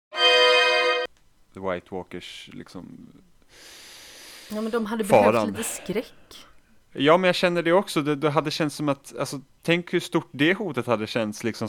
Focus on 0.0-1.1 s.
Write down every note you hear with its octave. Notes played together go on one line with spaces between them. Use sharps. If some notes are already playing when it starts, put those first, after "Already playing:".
F4 B4 D#5 D#6 G6 C7